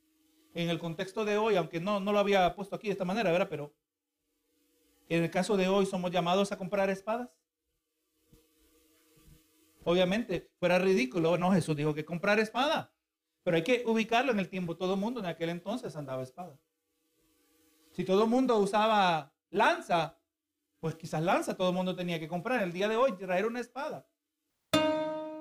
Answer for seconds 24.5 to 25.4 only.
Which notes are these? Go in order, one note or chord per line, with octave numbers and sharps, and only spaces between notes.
D#4